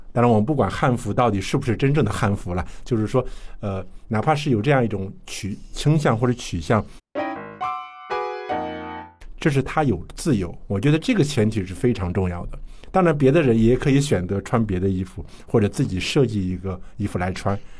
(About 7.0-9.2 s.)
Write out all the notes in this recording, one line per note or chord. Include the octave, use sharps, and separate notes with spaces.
C#4 D#4 E4 D#5 G5
G#1
F#5 C6 D6 E6
F#4 G#4 B4 G#5 D6
F2 A#3 D#4 F#5